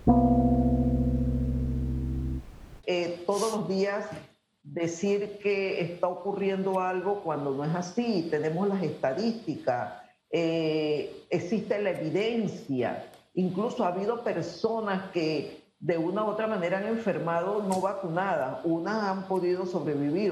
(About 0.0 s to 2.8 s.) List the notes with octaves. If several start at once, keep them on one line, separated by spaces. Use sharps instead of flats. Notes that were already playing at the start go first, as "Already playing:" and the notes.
C2 A#3 B3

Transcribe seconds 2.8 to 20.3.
eh, todos los días decir que está ocurriendo algo cuando no es así, tenemos las estadísticas eh, existe la evidencia. Incluso ha habido personas que de una u otra manera han enfermado no vacunadas. Unas han podido sobrevivir,